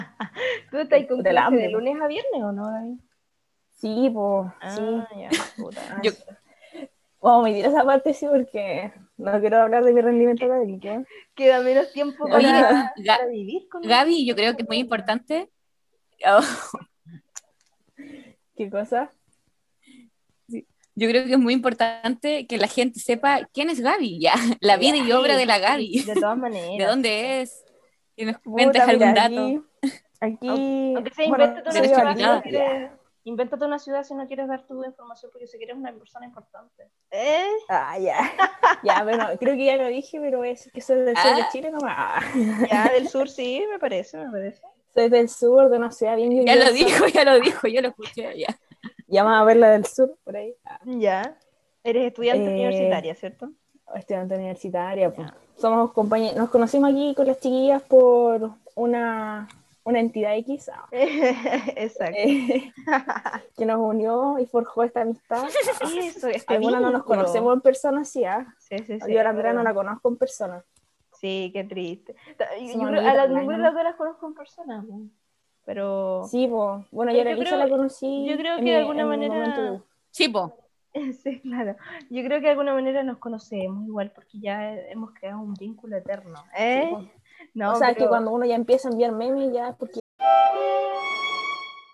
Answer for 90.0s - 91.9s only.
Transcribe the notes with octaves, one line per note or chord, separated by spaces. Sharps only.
E5 G5
G4 C#5
C#6